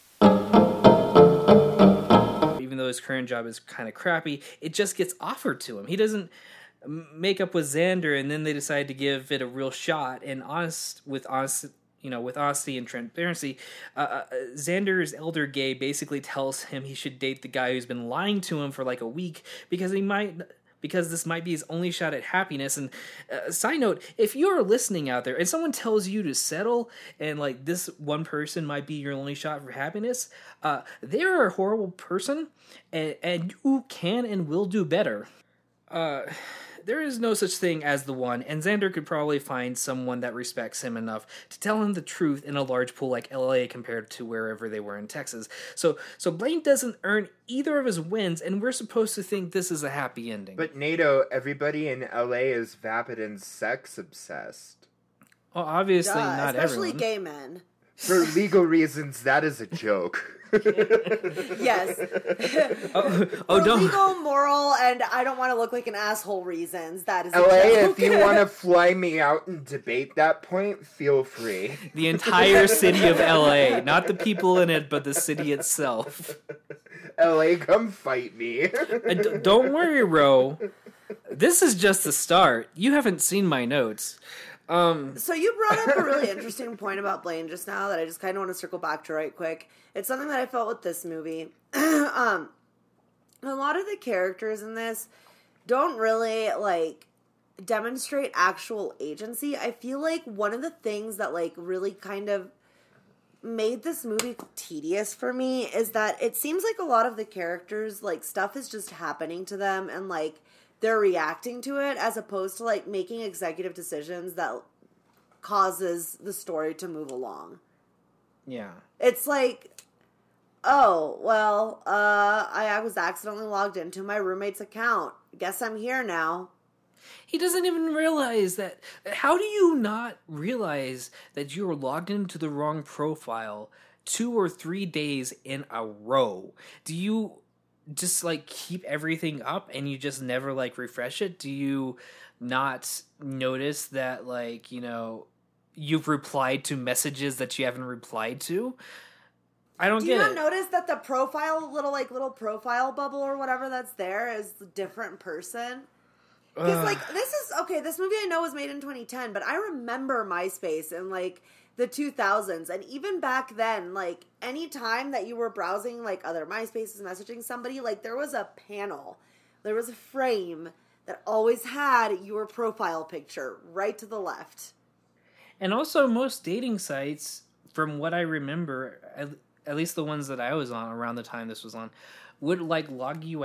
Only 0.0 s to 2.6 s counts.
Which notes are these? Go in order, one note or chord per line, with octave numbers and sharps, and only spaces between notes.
G#2 G3 D4 G#4
G#2 F3 A#3
C3 F3 G#3 D#4 A#4
F2 D3 F3
G2 D3 G#3
G2 D#3 G3
A#2 F3 C4 D#4 G#4
D#3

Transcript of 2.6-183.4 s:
even though his current job is kind of crappy. It just gets offered to him. He doesn't make up with Xander, and then they decide to give it a real shot. And honest with honest, you know, with honesty and transparency, uh, uh, Xander's elder gay basically tells him he should date the guy who's been lying to him for like a week because he might because this might be his only shot at happiness. And uh, side note, if you're listening out there and someone tells you to settle and like this one person might be your only shot for happiness, uh, they're a horrible person and, and you can and will do better. Uh, there is no such thing as the one, and Xander could probably find someone that respects him enough to tell him the truth in a large pool like LA compared to wherever they were in Texas. So, so Blaine doesn't earn either of his wins, and we're supposed to think this is a happy ending. But Nato, everybody in LA is vapid and sex obsessed. well, obviously Duh, not especially everyone. gay men. For legal reasons, that is a joke. Yes. oh, oh For don't. legal, moral, and I don't want to look like an asshole reasons. That is a LA, joke. if you want to fly me out and debate that point, feel free. The entire city of LA, not the people in it, but the city itself. LA, come fight me. And d- don't worry, Row. This is just the start. You haven't seen my notes. So you brought up a really interesting point about Blaine just now that I just kind of want to circle back to right quick. It's something that I felt with this movie. um, a lot of the characters in this, don't really like demonstrate actual agency. I feel like one of the things that like really kind of made this movie tedious for me is that it seems like a lot of the characters like stuff is just happening to them and like they're reacting to it as opposed to like making executive decisions that causes the story to move along. Yeah. It's like oh, well, uh I, I was accidentally logged into my roommate's account. Guess I'm here now. He doesn't even realize that. How do you not realize that you were logged into the wrong profile two or three days in a row? Do you just like keep everything up and you just never like refresh it? Do you not notice that like, you know, you've replied to messages that you haven't replied to? I don't Do get you not it. notice that the profile little like little profile bubble or whatever that's there is a different person? Because like this is okay. This movie I know was made in 2010, but I remember MySpace and like the 2000s, and even back then, like any time that you were browsing like other MySpaces, messaging somebody, like there was a panel, there was a frame that always had your profile picture right to the left. And also, most dating sites, from what I remember, at, at least the ones that I was on around the time this was on, would like log you